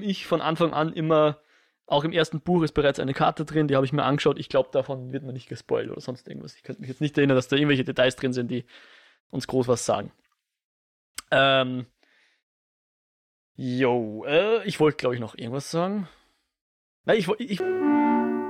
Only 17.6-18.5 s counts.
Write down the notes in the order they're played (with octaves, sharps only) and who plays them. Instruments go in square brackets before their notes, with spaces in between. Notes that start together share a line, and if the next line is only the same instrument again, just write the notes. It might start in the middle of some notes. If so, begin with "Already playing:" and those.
Already playing: [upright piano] F#4
[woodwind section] A#3 D4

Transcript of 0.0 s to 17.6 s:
ich von Anfang an immer, auch im ersten Buch ist bereits eine Karte drin, die habe ich mir angeschaut. Ich glaube, davon wird man nicht gespoilt oder sonst irgendwas. Ich könnte mich jetzt nicht erinnern, dass da irgendwelche Details drin sind, die uns groß was sagen. Ähm, yo, äh, ich wollte, glaube ich, noch irgendwas sagen. Nein, ich, ich